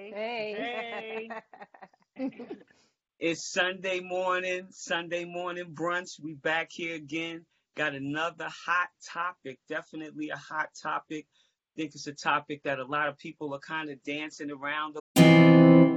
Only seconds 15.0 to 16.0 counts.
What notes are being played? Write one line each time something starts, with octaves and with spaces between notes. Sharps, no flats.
C3 E3 F3 B3 C4 D#4